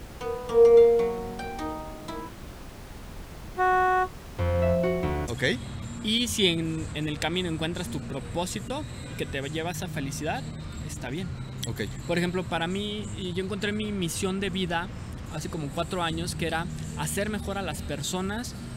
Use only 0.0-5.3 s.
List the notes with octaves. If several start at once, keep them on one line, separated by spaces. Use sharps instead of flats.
B3
A#3
A#3
F5
F#3
G5
D#4
E4
F#4
F2
E5
F#4
D2